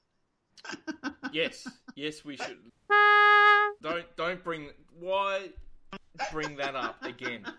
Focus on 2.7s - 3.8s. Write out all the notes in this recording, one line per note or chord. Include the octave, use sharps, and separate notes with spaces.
G#4